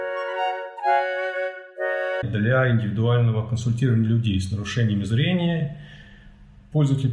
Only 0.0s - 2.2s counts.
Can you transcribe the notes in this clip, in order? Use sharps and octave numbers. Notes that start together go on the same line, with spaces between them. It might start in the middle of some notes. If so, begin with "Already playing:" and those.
Already playing: F#4 A#4 C#5
C#6
B5
F#5 A#5
A#5
F#4 C#5 F5 G#5
C#5
F#4 A#4 C#5 D#5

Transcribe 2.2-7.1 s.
для индивидуального консультирования людей с нарушениями зрения, пользователей